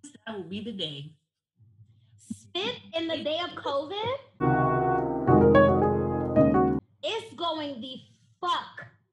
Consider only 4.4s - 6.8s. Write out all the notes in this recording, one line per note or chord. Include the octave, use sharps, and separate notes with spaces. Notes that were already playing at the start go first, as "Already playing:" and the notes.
Already playing: C#2 C3 D#3 F#4
F1 F2 D#3 G#3 F#4
A#4
C#5
F#4
G#4
D#2 C#3 G#3 D#5
F#4